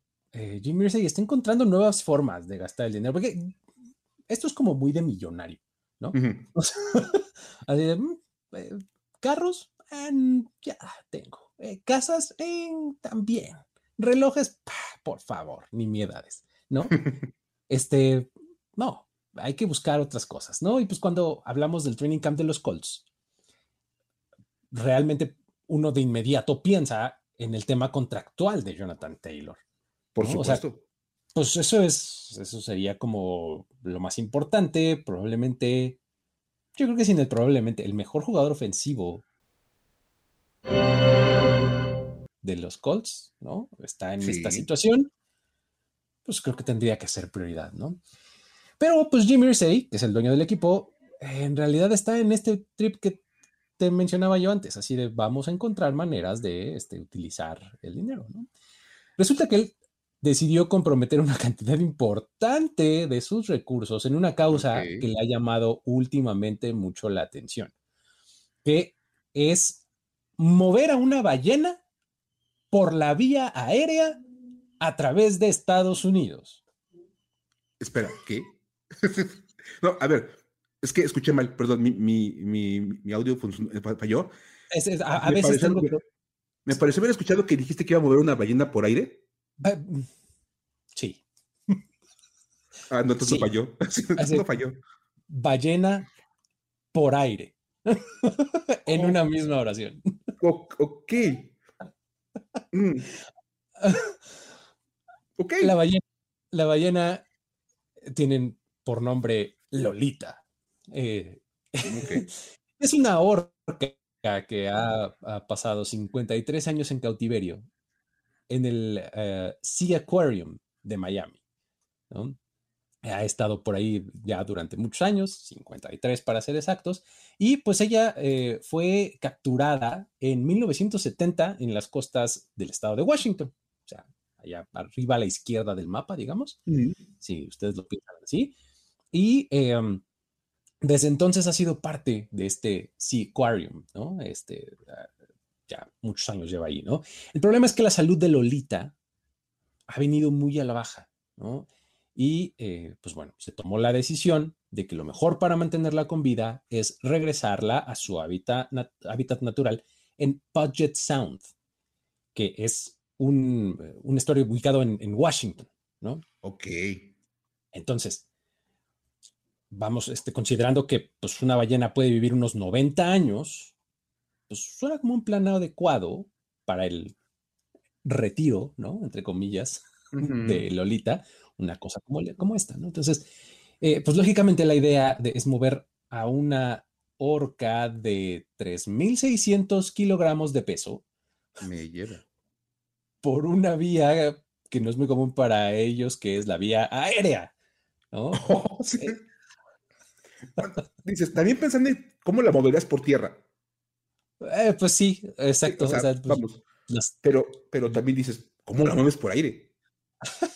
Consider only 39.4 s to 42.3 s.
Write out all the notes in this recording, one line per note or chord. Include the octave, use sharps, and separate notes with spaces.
B1 E2 C3 G3 C5 F#6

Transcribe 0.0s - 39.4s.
eh, Jim Irsay está encontrando nuevas formas de gastar el dinero, porque esto es como muy de millonario, ¿no? así de, mm, eh, carros, ya tengo. casas, también relojes, por favor, ni miedades, ¿no? este, no, hay que buscar otras cosas, ¿no? Y pues cuando hablamos del training camp de los Colts, realmente uno de inmediato piensa en el tema contractual de Jonathan Taylor. Por supuesto. pues eso es, eso sería como lo más importante, probablemente, yo creo que sin el probablemente el mejor jugador ofensivo